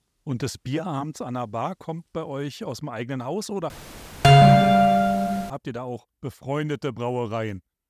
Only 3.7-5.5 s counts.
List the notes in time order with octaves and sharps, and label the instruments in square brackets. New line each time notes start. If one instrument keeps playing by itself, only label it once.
[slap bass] C#3 [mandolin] F5
[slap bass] G3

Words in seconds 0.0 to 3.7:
Und das Bier abends an der Bar kommt bei euch aus dem eigenen Haus oder